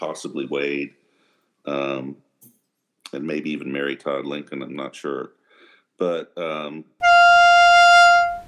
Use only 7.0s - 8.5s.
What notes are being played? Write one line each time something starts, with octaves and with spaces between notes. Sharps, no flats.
F5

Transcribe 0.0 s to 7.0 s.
possibly Wade, um, and maybe even Mary Todd Lincoln. I'm not sure, but um,